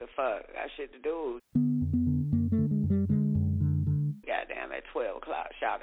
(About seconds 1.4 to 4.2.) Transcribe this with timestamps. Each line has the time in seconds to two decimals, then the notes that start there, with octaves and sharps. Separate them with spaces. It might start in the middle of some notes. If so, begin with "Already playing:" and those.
1.55 D3 B3
1.81 F2
1.93 B3
2.07 D3
2.32 F#2 A#3
2.52 A3
2.58 D3
2.71 G#3
2.83 F#2
2.90 G3
3.09 D3 G#3
3.35 F#2
3.61 D3
3.87 D3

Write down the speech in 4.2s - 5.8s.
goddamn, at 12 o'clock, shout